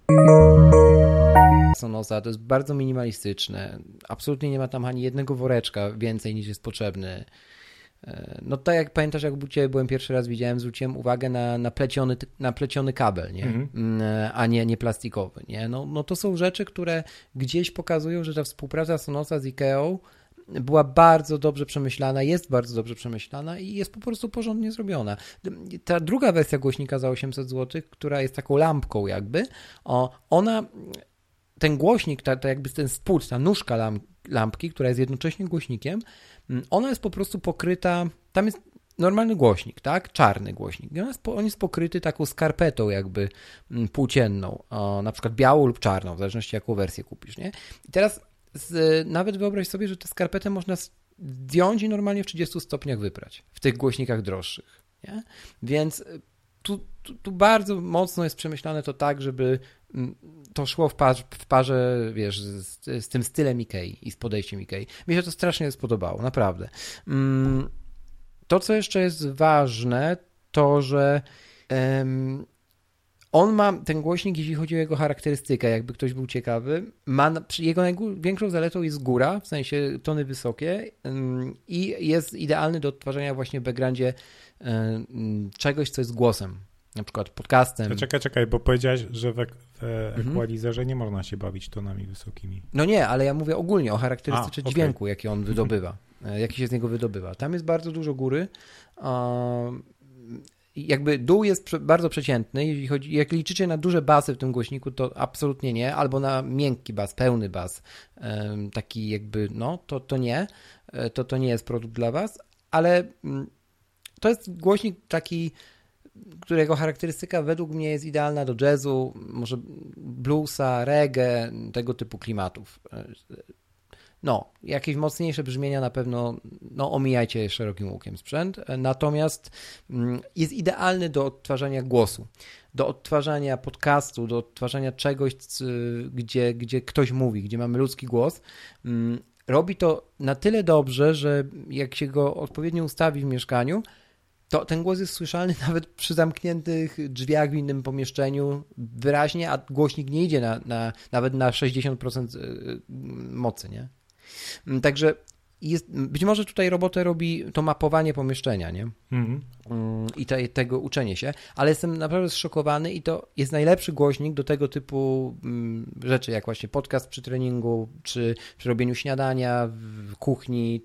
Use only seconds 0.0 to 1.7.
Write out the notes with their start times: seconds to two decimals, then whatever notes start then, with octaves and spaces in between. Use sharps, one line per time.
0.09 D#3 C#5
0.18 D#5
0.25 D#3 A#4 C#5
0.40 D#2
0.56 D#2
0.72 D#3 A#4 C#5
0.89 D#3
1.04 D#2
1.20 D#2
1.35 D#3 F#5 A#5
1.51 D#3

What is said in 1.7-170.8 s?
Sonosa, to jest bardzo minimalistyczne, absolutnie nie ma tam ani jednego woreczka więcej niż jest potrzebny, no tak jak pamiętasz, jak u Ciebie byłem pierwszy raz, widziałem, zwróciłem uwagę na, na, pleciony, na pleciony kabel, nie? Mhm. Mm -hmm. a nie, nie plastikowy. Nie? No, no to są rzeczy, które gdzieś pokazują, że ta współpraca Sonosa z IKEA była bardzo dobrze przemyślana, jest bardzo dobrze przemyślana i jest po prostu porządnie zrobiona. Ta druga wersja głośnika za 800 zł, która jest taką lampką jakby, ona, ten głośnik, ta, ta jakby ten spód, ta nóżka lamp, lampki, która jest jednocześnie głośnikiem, mm, ona jest po prostu pokryta, tam jest normalny głośnik, tak? Czarny głośnik. I on jest, on jest pokryty taką skarpetą jakby mm, płócienną, na przykład białą lub czarną, w zależności jaką wersję kupisz, nie? I teraz z, nawet wyobraź sobie, że tę skarpetę można zdjąć i normalnie w 30 stopniach wyprać w tych głośnikach droższych, nie? Więc tu, tu, tu, bardzo mocno jest przemyślane to tak, żeby to szło w, par, w parze, wiesz, z, z, tym stylem Ikei i z podejściem Ikei. Mi się to strasznie spodobało, naprawdę. Mm, to, co jeszcze jest ważne, to, że on ma, ten głośnik, jeśli chodzi o jego charakterystykę, jakby ktoś był ciekawy, ma, jego największą zaletą jest góra, w sensie tony wysokie i jest idealny do odtwarzania właśnie w backgroundzie czegoś, co jest głosem, na przykład podcastem. Czekaj, czekaj, bo powiedziałeś, że w, w mhm. equalizerze nie można się bawić tonami wysokimi. No nie, ale ja mówię ogólnie o charakterystyce A, okay. dźwięku, jaki on wydobywa, e, jaki się z niego wydobywa. Tam jest bardzo dużo góry. Jakby dół jest bardzo przeciętny, jeśli chodzi, jak liczycie na duże basy w tym głośniku, to absolutnie nie, albo na miękki bas, pełny bas, taki jakby, no, to, to nie, e, to, to nie jest produkt dla was, ale mm, to jest głośnik taki którego charakterystyka według mnie jest idealna do jazzu, może bluesa, reggae, tego typu klimatów. No, jakieś mocniejsze brzmienia na pewno no, omijajcie szerokim łukiem sprzęt, natomiast mm, jest idealny do odtwarzania głosu, do odtwarzania podcastu, do odtwarzania czegoś, gdzie, gdzie ktoś mówi, gdzie mamy ludzki głos. Mm, robi to na tyle dobrze, że jak się go odpowiednio ustawi w mieszkaniu, to ten głos jest słyszalny nawet przy zamkniętych drzwiach w innym pomieszczeniu wyraźnie, a głośnik nie idzie na, na, nawet na 60% y, mocy, nie? Mm, także jest, być może tutaj robotę robi to mapowanie pomieszczenia, nie? Mhm. Mm, I te, tego uczenie się, ale jestem naprawdę zszokowany i to jest najlepszy głośnik do tego typu mm, rzeczy, jak właśnie podcast przy treningu, czy przy robieniu śniadania w kuchni,